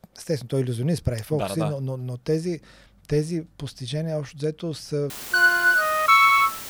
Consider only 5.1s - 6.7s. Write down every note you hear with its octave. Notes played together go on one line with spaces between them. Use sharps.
F4 F#6
D#5
C#6 E6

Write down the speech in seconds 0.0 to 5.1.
естествено, той иллюзионист прави фокуси, да. Но, но, но тези, тези постижения, общо взето, са